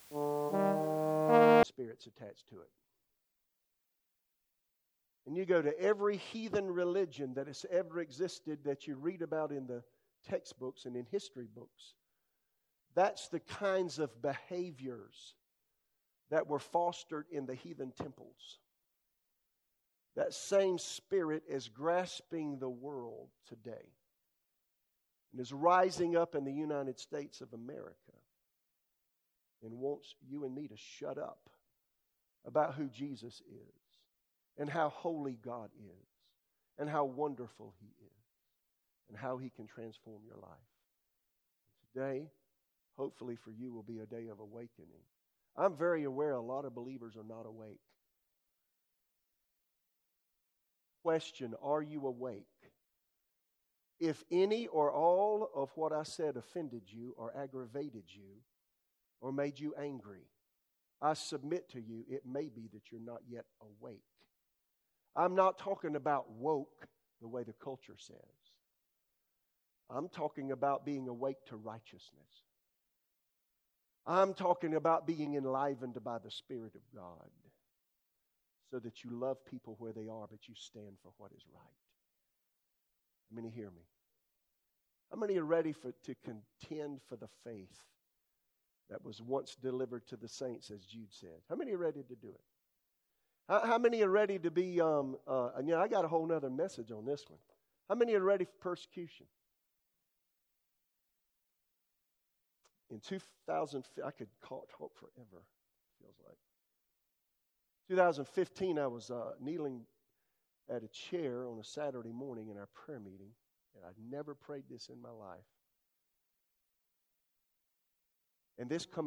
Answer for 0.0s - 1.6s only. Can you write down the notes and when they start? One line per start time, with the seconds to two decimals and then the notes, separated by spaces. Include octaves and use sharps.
0.13 D3
0.51 D#3 G3
1.29 A#3